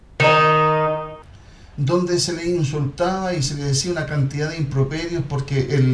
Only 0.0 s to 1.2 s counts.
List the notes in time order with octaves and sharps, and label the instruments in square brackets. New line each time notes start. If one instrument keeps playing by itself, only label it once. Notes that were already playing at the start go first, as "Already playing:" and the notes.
[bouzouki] D#3 D#4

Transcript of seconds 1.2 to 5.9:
donde se le insultaba y se le decía una cantidad de improperios porque